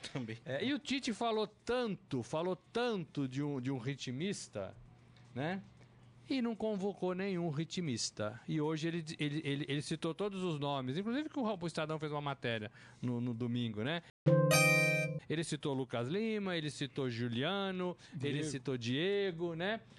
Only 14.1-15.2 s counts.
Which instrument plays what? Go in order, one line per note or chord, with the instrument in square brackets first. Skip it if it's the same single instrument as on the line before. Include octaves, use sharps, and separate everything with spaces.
[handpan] D3 E3 C5
[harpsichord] D#5 G5